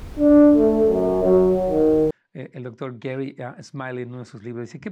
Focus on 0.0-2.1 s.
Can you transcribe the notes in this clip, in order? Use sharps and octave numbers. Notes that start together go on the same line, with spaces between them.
D4
A3
F#2
F#3
D#3